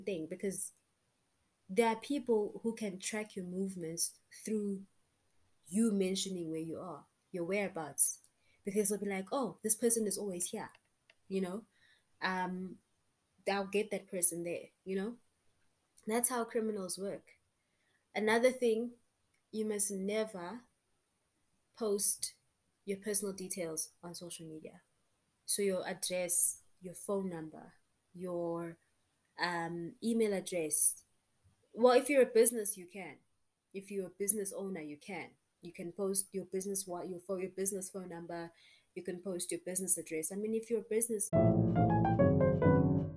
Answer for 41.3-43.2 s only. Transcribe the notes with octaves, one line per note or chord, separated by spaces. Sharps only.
A#1 A2 E3 E5
A#1 A2 E3 F5
G#5
G5
G#1 F#2 C#3 C#5
C5
G#1 F#2 C#3 B4